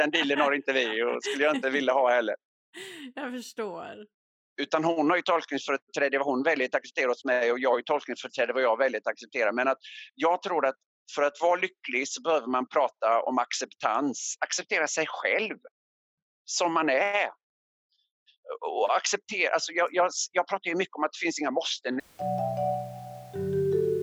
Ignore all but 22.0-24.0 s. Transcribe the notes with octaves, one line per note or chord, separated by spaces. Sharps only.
B2 F#3 D5 F#5
E5 G5
D5 F#5
G2 D3 F#3 G4
G4
F#4 A4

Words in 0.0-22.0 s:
Den dealen har inte vi och skulle jag inte vilja ha heller. Jag förstår. Utan hon har ju tolkningsföreträde vad hon väljer att acceptera hos mig och jag har ju tolkningsföreträde vad jag väljer att acceptera. Men att jag tror att för att vara lycklig så behöver man prata om acceptans. Acceptera sig själv som man är och acceptera, alltså jag, jag, jag pratar ju mycket om att det finns inga måsten